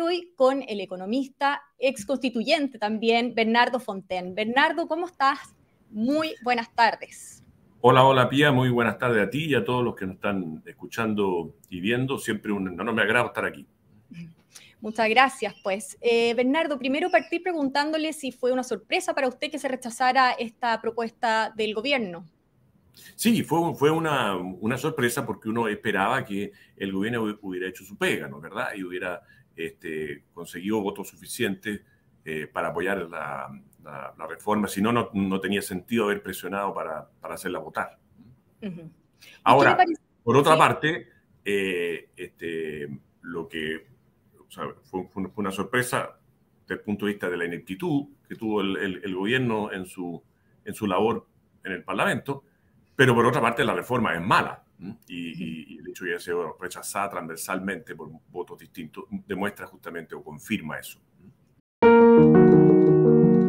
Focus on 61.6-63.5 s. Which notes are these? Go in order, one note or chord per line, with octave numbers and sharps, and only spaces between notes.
A#3 A#4
A#3
D#3
F#3 F#4
D#3
D#3
D#3
A#3
F#3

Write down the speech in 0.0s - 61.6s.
hoy con el economista, ex constituyente también, Bernardo Fonten. Bernardo, ¿cómo estás? Muy buenas tardes. Hola, hola Pía, muy buenas tardes a ti y a todos los que nos están escuchando y viendo. Siempre un me agrado estar aquí. Muchas gracias, pues. Eh, Bernardo, primero partí preguntándole si fue una sorpresa para usted que se rechazara esta propuesta del gobierno. Sí, fue, fue una, una, sorpresa porque uno esperaba que el gobierno hubiera hecho su pega, ¿no verdad? Y hubiera este, conseguido votos suficientes eh, para apoyar la, la, reforma. Si no, no, tenía sentido haber presionado para, para hacerla votar. Ahora, por otra parte, eh, este, lo que o sea, fue, fue, una sorpresa desde el punto de vista de la ineptitud que tuvo el, el, el gobierno en su, en su labor en el Parlamento pero por otra parte, la reforma es mala. Y, hecho de que haya sido rechazada transversalmente por votos distintos demuestra justamente o confirma eso.